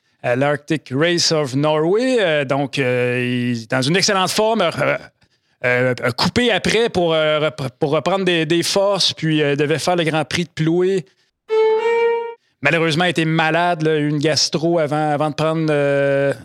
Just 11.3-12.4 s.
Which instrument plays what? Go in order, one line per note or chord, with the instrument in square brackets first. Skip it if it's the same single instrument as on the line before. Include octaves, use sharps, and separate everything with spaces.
[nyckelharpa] A4
A#4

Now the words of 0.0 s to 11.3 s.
l'Arctic Race of Norway. donc, il est dans une excellente forme euh, coupé après pour, euh, pour reprendre des, forces, puis euh, devait faire le Grand Prix de Ploué.